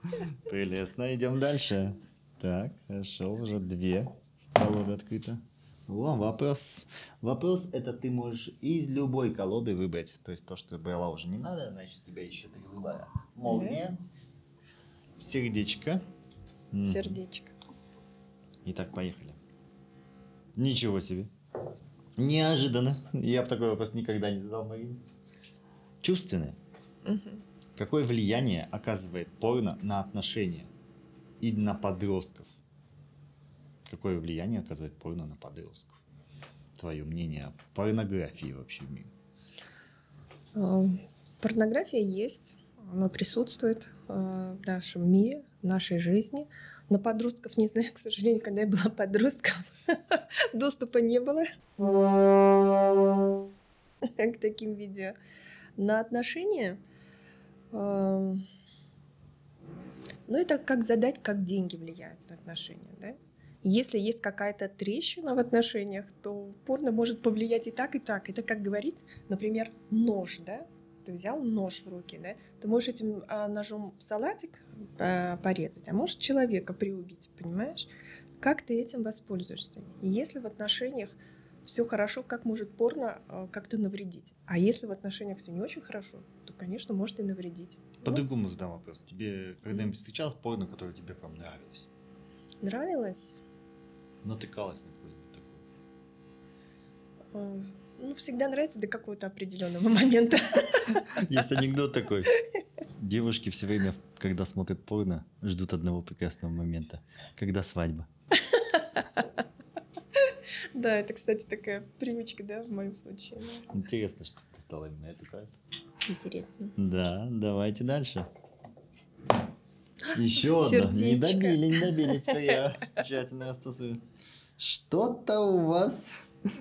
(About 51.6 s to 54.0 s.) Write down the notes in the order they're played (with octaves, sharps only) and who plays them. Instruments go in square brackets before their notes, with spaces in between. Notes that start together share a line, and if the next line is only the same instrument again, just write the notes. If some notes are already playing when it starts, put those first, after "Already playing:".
[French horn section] G3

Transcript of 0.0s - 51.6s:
Прелестно. Идем дальше. Так, хорошо, уже две колоды открыто. О, вопрос. Вопрос это ты можешь из любой колоды выбрать. То есть то, что брала уже не надо, значит у тебя еще три выбора. Молния, сердечко. Мгм. Сердечко. Итак, поехали. Ничего себе. Неожиданно. Я бы такой вопрос никогда не задал Марине. Чувственное. Мгм. Какое влияние оказывает порно на отношения и на подростков? Какое влияние оказывает порно на подростков? Твое мнение о порнографии вообще в мире? А, Порнография есть, она присутствует а, в нашем мире, в нашей жизни. На подростков не знаю, к сожалению, когда я была подростком, доступа не было